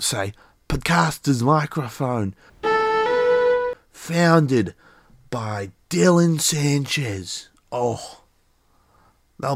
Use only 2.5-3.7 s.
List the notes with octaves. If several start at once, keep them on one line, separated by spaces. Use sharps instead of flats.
A4
B4